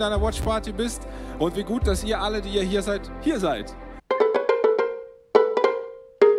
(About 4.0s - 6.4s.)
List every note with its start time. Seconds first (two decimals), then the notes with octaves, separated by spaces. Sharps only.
4.11 C5
4.20 A4 B4
4.34 B4 C#5
4.49 A#4 C5
4.64 A4 B4
4.79 A#4 C5
5.35 A4 B4
5.57 B4
5.64 A#4 C5
6.21 G#4 A#4